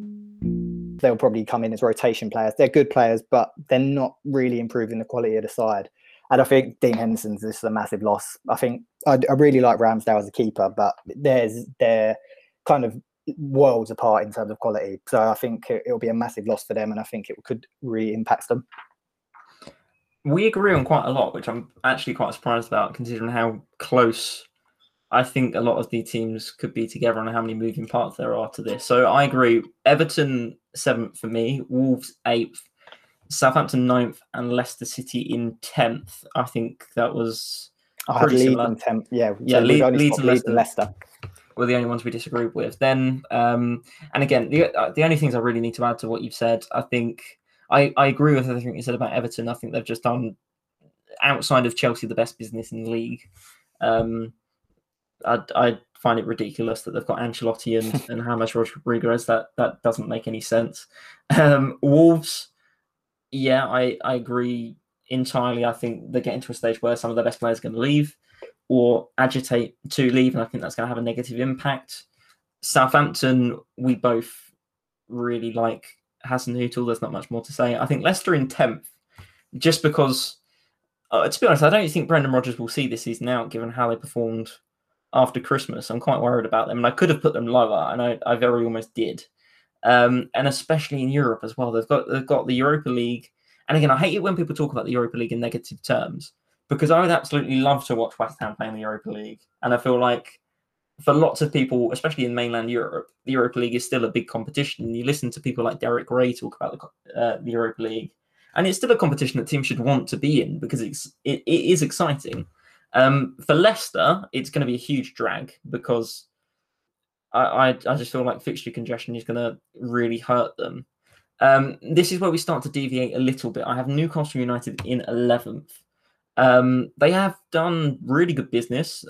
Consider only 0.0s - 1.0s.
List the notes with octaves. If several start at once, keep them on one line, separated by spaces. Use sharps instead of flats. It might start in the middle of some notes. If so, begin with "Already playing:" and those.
Already playing: G#3
A#1 A#2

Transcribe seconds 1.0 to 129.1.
They'll probably come in as rotation players. They're good players, but they're not really improving the quality of the side. And I think Dean Henderson's this is a massive loss. I think I, I really like Ramsdale as a keeper, but there's they're kind of worlds apart in terms of quality. So I think it, will be a massive loss for them, and I think it could really impact them. We agree on quite a lot, which I'm actually quite surprised about, considering how close I think a lot of the teams could be together and how many moving parts there are to this. So I agree. Everton seventh for me, Wolves eighth, Southampton ninth, and Leicester City in tenth. I think that was. I had Leeds in tenth. Yeah, yeah. So Leeds, Leeds and Leicester. Leicester were the only ones we disagreed with. Then, um, and again, the uh, the only things I really need to add to what you've said, I think I, I agree with everything you said about Everton. I think they've just done outside of Chelsea the best business in the league. Um, I, I find it ridiculous that they've got Ancelotti and, and James Rodriguez. That that doesn't make any sense. Um, Wolves, yeah, I, I agree entirely. I think they're getting to a stage where some of the best players are going to leave or agitate to leave, and I think that's going to have a negative impact. Southampton, we both really like Hasenhüttl. There's not much more to say. I think Leicester in tenth, just because. Uh, to be honest, I don't think Brendan Rodgers will see this season out, given how they performed after Christmas. I'm quite worried about them, and I could have put them lower, and I, I very almost did. Um, and especially in Europe as well, they've got they've got the Europa League. And again, I hate it when people talk about the Europa League in negative terms because I would absolutely love to watch West Ham play in the Europa League. And I feel like for lots of people, especially in mainland Europe, the Europa League is still a big competition. You listen to people like Derek Rae talk about the, uh, the Europa League, and it's still a competition that teams should want to be in because it's it, it is exciting. Um, for Leicester, it's going to be a huge drag because I, I, I just feel like fixture congestion is going to really hurt them. Um, this is where we start to deviate a little bit. I have Newcastle United in 11th. Um, they have done really good business.